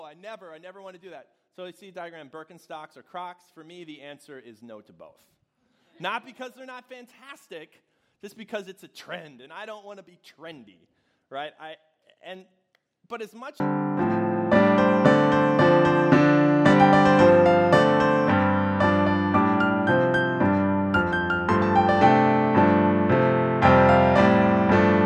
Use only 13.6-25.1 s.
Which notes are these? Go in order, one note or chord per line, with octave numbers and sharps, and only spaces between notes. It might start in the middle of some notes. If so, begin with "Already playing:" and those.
Already playing: D3 G3 C4
A2 F3 C4
A2 G3 D4 D5
C5
D3 A3 C4 D5
C5
D3 F3 C4 D5
C5
D3 F3 D4
D3 G3 C4 D5
G5
D5
C5
G2 F3 C4 C5
F5
D3 A3 C4 D5
C5
G2 G3 C4
G2 F3 D4 D5
D5
A2 G3 D4 D6
F6
C3 F3 C4 G6
G6
G2 G3 D4
F2 F3 C4 F6
G6
F6
G2 F3 A3 C6
A5
G5
D5
C3 A3 D4 G5
G2 F3 A3 D4
C3 F3 A3
F2 C3 G3 C4 G5
F5
A2 G3 C4 D5
G2 F3 A3 D4